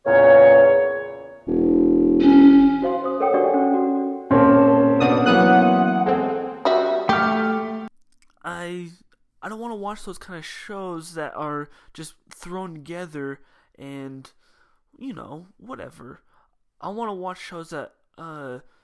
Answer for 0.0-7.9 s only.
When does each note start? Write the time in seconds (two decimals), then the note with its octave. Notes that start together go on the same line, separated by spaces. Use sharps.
0.05 E2 A#2 C#3 C#5
1.47 E1
2.20 C#4
2.82 F#4 C5 F5 C6
3.04 C5 D#6
3.20 A4 A#4 C#5 F#5 G5
3.34 D4 F#4 G4 D5 F#5 C#6
3.54 C#4 F#5
3.74 F#4
4.31 D#1 A#3 C4 C#4 A5
5.00 B2 D4 F#5 D#6
5.26 E3 F#3 A#3 B3 D#6 F#6
6.06 G#3 C4 A4
6.65 G3 F#4 E5
7.09 A3 G4 F6